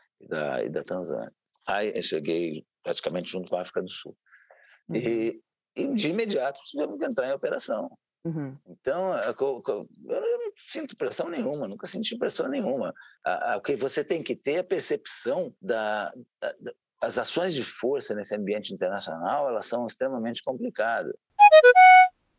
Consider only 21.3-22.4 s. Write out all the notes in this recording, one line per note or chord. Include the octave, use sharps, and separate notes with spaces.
G#5
D#5
B4
F#5